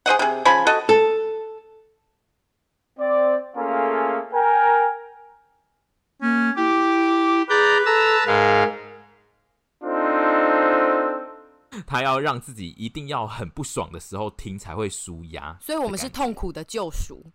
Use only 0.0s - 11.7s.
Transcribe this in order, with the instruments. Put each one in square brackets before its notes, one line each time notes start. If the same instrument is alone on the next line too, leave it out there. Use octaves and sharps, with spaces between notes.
[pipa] G#4 C5 D#5 F#5
C3 G#4
C#3 F3 G#5 B5
F#4 A4 D#5
[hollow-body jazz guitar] A4
[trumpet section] C4 D5
A3 A#3 C#4 F4 G#4 A4
A#4 G5 G#5
[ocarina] A#3 [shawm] C#4
[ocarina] E4 [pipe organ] G4 [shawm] D6
[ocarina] G#4 [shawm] B4 [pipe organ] D5 A#5 G6
[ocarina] A4 [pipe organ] A5 A#5 E6
[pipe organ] G#2 G#3 F5 [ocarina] A#4
[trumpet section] C4 D4 D#4 F4 A4 C5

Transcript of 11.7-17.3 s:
他要让自己一定要很不爽的时候听才会舒压，所以我们是痛苦的救赎。